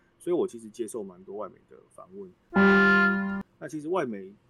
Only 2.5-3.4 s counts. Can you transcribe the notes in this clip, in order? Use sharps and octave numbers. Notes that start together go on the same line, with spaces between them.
G3 F4